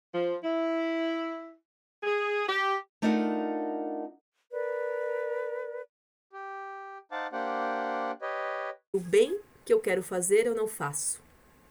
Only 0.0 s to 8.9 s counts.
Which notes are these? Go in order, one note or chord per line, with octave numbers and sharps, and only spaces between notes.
F3
E4
G#4
G4
A3 D4 D#4 F4 A#4 F#5
A#4 B4 D5
G4
D#4 C5 F5 F#5 A5 D6
A#3 D4 G4 C5 F#5
G4 B4 C#5 D#5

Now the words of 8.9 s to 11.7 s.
o bem que eu quero fazer, eu não faço.